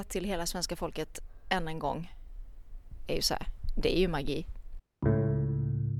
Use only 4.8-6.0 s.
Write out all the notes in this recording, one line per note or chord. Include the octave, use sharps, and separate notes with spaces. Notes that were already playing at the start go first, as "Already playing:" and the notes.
C#2 A2